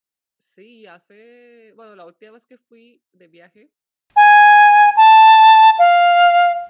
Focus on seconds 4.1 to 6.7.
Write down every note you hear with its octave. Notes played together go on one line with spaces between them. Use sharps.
G#5
A5
F5